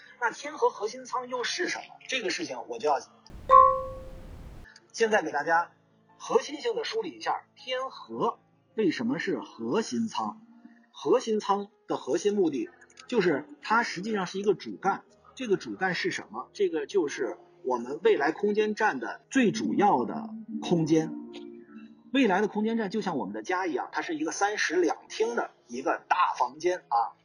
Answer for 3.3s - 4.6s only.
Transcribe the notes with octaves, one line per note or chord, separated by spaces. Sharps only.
C5 C6 C#6